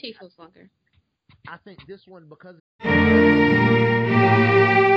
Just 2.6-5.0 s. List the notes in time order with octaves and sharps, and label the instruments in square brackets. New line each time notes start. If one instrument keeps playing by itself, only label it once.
[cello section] F2 D3 A3 A#4
A#2 G3 A#3
A2 F3 A#3 G4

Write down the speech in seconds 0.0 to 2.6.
T feels longer. I think this one because